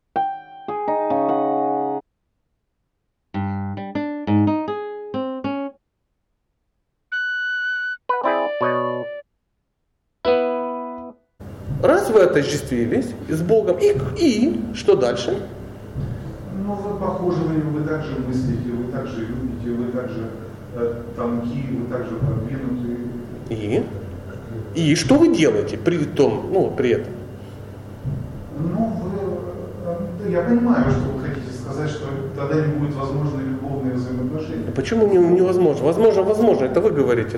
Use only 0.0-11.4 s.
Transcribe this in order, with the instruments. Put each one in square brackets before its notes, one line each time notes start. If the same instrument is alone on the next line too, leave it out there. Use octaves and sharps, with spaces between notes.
[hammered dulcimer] G5
G#4
D#4
C#3
F#5
[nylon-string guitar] G2
G3
D4
G#2
D#4
G#4
C4
C#4
[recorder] F#6
[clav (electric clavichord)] B4 F#5
[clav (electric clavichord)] C4 E4 G#4 [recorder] D5
[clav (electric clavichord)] B2 C#5 D#5
[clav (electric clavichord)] B3 E4 [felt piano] B4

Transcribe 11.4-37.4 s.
раз вы отождествились с Богом, и, и что дальше? Ну, вы похожи, вы, вы так же мыслите, вы так же любите, вы так же э, тонки, вы так же продвинуты. И? И что вы делаете при том, ну, при этом? Ну, вы, э, я понимаю, что вы хотите сказать, что тогда не будет возможны любовные взаимоотношения. Почему не- невозможно? Возможно, возможно, это вы говорите.